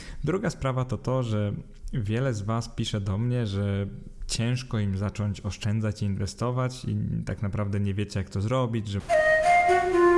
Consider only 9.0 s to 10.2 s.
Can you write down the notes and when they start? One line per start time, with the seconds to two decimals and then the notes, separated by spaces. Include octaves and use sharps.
9.09 F5
9.14 D#5
9.44 F5
9.68 F#4
9.92 F4